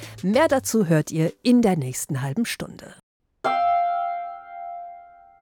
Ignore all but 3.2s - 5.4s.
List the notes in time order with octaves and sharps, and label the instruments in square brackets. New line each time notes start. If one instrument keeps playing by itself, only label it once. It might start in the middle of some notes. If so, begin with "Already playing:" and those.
[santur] F5 G5 E6